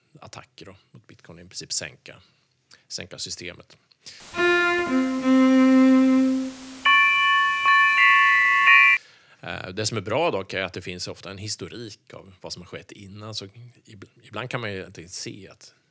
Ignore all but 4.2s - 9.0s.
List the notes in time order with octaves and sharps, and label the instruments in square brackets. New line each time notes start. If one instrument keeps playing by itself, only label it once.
[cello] F4
C4
C4
[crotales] C#6 A6 D7 F#7
C#6 A6
B6 C7 E7 F7
C#6 A#6 D7 D#7 F7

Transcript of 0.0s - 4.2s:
attacker då, mot bitcoin i princip sänka, sänka systemet.